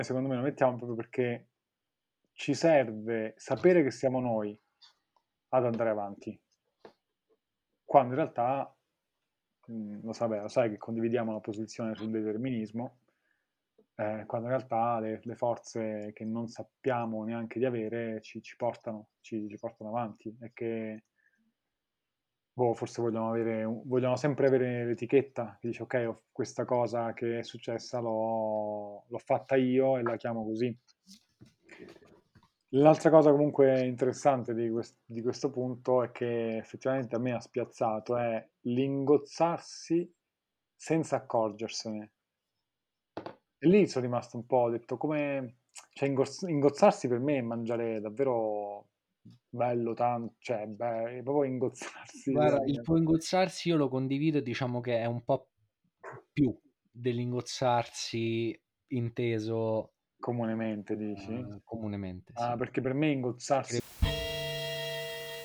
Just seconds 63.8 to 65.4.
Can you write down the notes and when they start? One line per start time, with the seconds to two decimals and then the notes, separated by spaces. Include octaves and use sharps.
64.02 D3 A#4 E5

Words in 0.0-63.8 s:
secondo me lo mettiamo proprio perché ci serve sapere che siamo noi ad andare avanti quando in realtà mh, lo, sai, lo sai che condividiamo la posizione sul determinismo, eh, quando in realtà le, le, forze che non sappiamo neanche di avere ci, ci, portano, ci, ci portano avanti e che boh, forse vogliamo, avere, vogliamo sempre avere l'etichetta che dice ok, ho questa cosa che è successa, l'ho, l'ho fatta io e la chiamo così. L'altra cosa comunque interessante di, quest- di, questo punto è che effettivamente a me ha spiazzato è l'ingozzarsi senza accorgersene. E lì sono rimasto un po', ho detto come... Cioè ingozzarsi per me è mangiare davvero bello, tanto, cioè beh, proprio ingozzarsi. Guarda, il tuo ingozzarsi io lo condivido, diciamo che è un po' più dell'ingozzarsi inteso comunemente, dici? Uh, comunemente, ah, sì. perché per me ingozzarsi